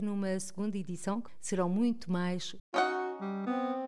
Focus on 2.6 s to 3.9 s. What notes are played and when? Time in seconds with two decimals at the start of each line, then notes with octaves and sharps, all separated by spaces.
2.74 C#4 D#4 F#4 F#5
3.21 G3
3.47 B3 C4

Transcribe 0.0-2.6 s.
numa segunda edição serão muito mais